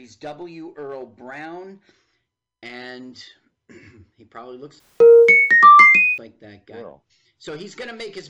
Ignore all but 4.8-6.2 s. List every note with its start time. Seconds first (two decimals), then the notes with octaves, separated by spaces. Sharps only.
5.00 A#4
5.28 C#7
5.51 A#6
5.63 D6
5.79 C7
5.95 D#7